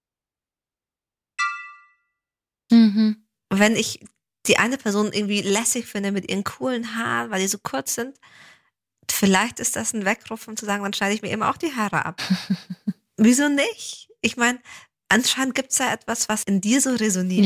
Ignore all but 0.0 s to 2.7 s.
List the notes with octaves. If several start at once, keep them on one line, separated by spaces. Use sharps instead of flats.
D6 F6 B6 E7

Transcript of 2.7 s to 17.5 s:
Mhm. Wenn ich die eine Person irgendwie lässig finde mit ihren coolen Haaren, weil die so kurz sind, vielleicht ist das ein Weckruf, um zu sagen, dann schneide ich mir eben auch die Haare ab. Wieso nicht? Ich meine, anscheinend gibt es da etwas, was in dir so resoniert.